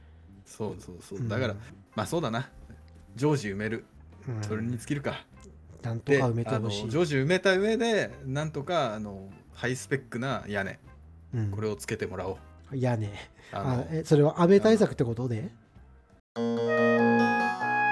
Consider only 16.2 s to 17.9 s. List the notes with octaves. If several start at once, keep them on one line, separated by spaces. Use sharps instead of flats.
A#2
A#2
D#5
A#2
A#1 G#5
B3
F#3
B1 G#5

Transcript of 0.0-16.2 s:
そうそうそう。うん。だから、まあそうだな。常時埋める。うん。それに尽きるか、なんとでか埋めてほしい、常時埋めた上でなんとかあのハイスペックな屋根。うん。これをつけてもらおう、いやねあえそれは雨対策ってことで？